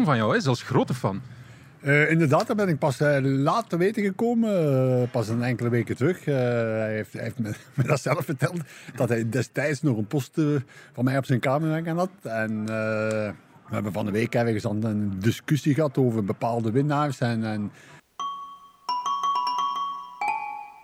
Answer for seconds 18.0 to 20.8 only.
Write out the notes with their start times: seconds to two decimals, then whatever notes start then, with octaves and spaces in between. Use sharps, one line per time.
18.20 C#6
18.89 B5
19.06 C#6
19.23 C#6
19.35 B5
19.47 B5
19.58 C#6
19.76 C#6
20.21 G#5
20.28 A5